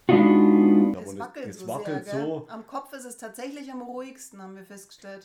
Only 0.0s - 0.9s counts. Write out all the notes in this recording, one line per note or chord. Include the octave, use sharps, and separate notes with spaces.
G#3 B3 D4 D#4 F4 F#4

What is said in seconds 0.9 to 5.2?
habe. Es wackelt, es, es so, wackelt sehr, so. Am Kopf ist es tatsächlich am ruhigsten, haben wir festgestellt.